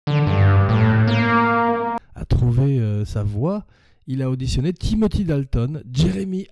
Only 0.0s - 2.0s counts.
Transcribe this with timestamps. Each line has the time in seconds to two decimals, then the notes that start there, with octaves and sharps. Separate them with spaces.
0.07 D3
0.27 G2
0.69 A2
1.08 A#3